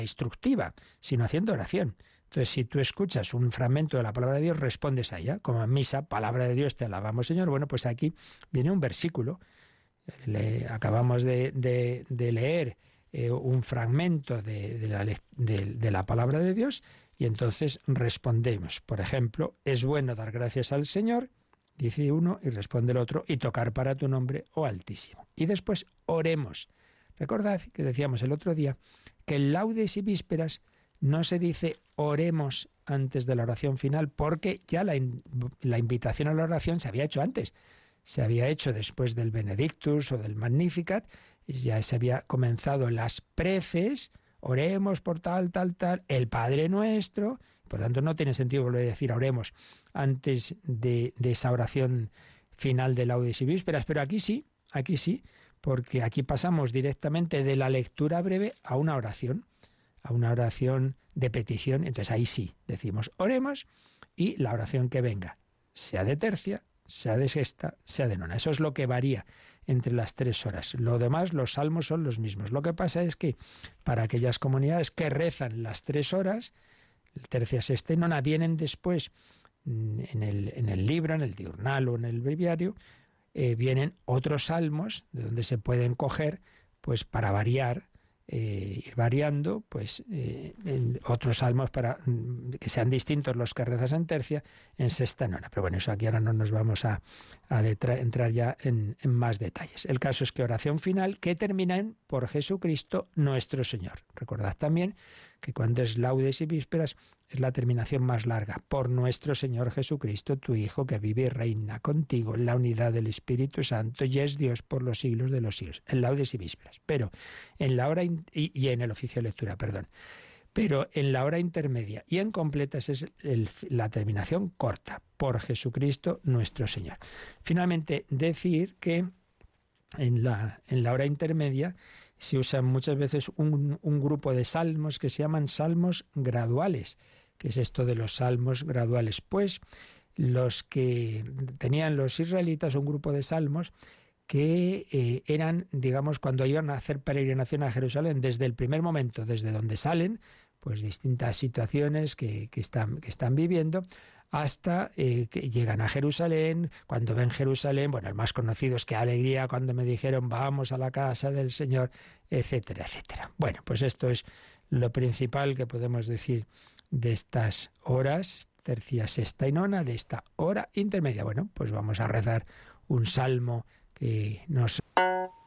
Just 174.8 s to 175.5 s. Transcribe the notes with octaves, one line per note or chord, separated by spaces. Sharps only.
F#3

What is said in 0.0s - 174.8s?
instructiva, sino haciendo oración. Entonces, si tú escuchas un fragmento de la palabra de Dios, respondes a ella, como en misa, palabra de Dios, te alabamos Señor. Bueno, pues aquí viene un versículo. Le, acabamos de, leer eh, un fragmento de, de, la, palabra de Dios Y entonces respondemos. Por ejemplo, es bueno dar gracias al Señor, dice uno, y responde el otro, y tocar para tu nombre, oh Altísimo. Y después oremos. Recordad que decíamos el otro día que en laudes y vísperas no se dice oremos antes de la oración final porque ya la, la invitación a la oración se había hecho antes se había hecho después del Benedictus o del Magnificat, ya se había comenzado las preces, oremos por tal, tal, tal, el Padre nuestro, por tanto no tiene sentido volver a decir oremos antes de, esa oración final de laudes y vísperas, pero aquí sí, aquí sí, porque aquí pasamos directamente de la lectura breve a una oración, a una oración de petición, entonces ahí sí decimos oremos y la oración que venga, sea de tercia, sea de sexta, sea de nona. Eso es lo que varía entre las tres horas. Lo demás, los salmos son los mismos. Lo que pasa es que para aquellas comunidades que rezan las tres horas, tercia, sexta y nona, vienen después en el, en el libro, en el diurnal o en el breviario, eh, vienen otros salmos de donde se pueden coger, pues para variar, eh, ir variando, pues eh, en otros salmos para mm, que sean distintos los que rezas en tercia, en sexta nona. Pero bueno, eso aquí ahora no nos vamos a, entrar ya en, en, más detalles. El caso es que oración final que termina en por Jesucristo nuestro Señor. Recordad también que cuando es laudes y vísperas es la terminación más larga. Por nuestro Señor Jesucristo, tu Hijo, que vive y reina contigo en la unidad del Espíritu Santo y es Dios por los siglos de los siglos. En laudes y vísperas. Pero en la hora y, en el oficio de lectura, perdón. Pero en la hora intermedia y en completa es la terminación corta. Por Jesucristo nuestro Señor. Finalmente, decir que en la, en la hora intermedia se usa muchas veces un, grupo de salmos que se llaman salmos graduales. ¿Qué es esto de los salmos graduales? Pues los que tenían los israelitas un grupo de salmos que eh, eran, digamos, cuando iban a hacer peregrinación a Jerusalén, desde el primer momento, desde donde salen, pues distintas situaciones que están viviendo, hasta eh, que llegan a Jerusalén. Cuando ven Jerusalén, bueno, el más conocido es que alegría cuando me dijeron vamos a la casa del Señor, etcétera, etcétera. Bueno, pues esto es lo principal que podemos decir de estas horas, tercia, sexta y nona, de esta hora intermedia. Bueno, pues vamos a rezar un salmo que nos